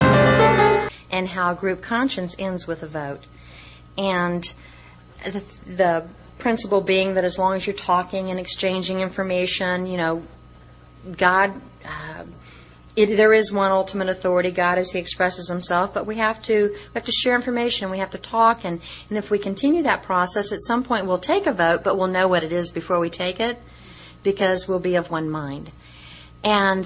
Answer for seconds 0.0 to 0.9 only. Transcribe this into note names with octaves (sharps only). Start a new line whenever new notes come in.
C2 C3 G#3 C5
D5
D5
A4
G#4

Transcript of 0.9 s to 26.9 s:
and how group conscience ends with a vote. And the, the principle being that as long as you're talking and exchanging information, you know, God uh, it, there is one ultimate authority, God, as He expresses Himself, but we have to we have to share information. We have to talk, and and if we continue that process, at some point we'll take a vote, but we'll know what it is before we take it, because we'll be of one mind. And